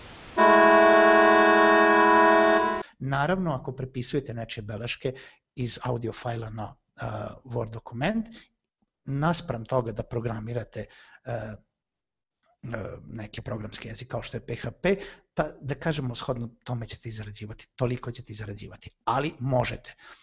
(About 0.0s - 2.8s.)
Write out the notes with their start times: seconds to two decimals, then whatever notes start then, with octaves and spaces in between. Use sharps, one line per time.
0.37 G#3 A3 E4 F#4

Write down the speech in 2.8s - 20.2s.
Naravno, ako prepisujete nečije beleške iz audio fajla na Word dokument, naspram toga da programirate uh, neki programski jezik kao što je PHP, pa da kažemo shodno tome ćete izrađivati, toliko ćete izrađivati, ali možete.